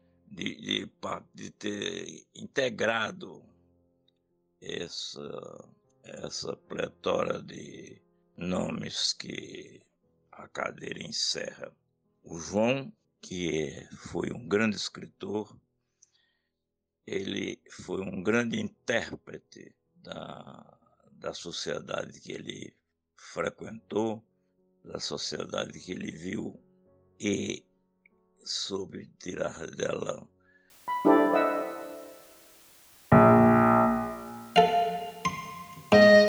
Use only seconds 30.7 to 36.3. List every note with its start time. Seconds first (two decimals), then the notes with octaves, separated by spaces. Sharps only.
30.88 B5
31.05 D4 E4 G4 A4 C5 D5
31.33 C5 D#5 E5 F#5 E6
33.12 A#1
34.56 A4 F5
35.25 C6
35.92 G#2 D#5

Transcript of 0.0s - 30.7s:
de, de, de ter integrado essa, essa pletora de nomes que a cadeira encerra. O João, que foi um grande escritor, ele foi um grande intérprete da, da sociedade que ele frequentou, da sociedade que ele viu, e soube tirar dela